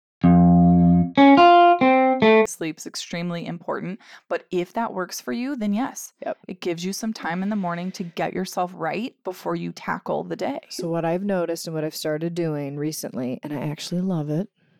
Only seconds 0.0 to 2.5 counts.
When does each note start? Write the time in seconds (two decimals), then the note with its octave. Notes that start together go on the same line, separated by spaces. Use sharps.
0.24 F2
1.18 C#4
1.37 F4
1.81 C4
2.22 A3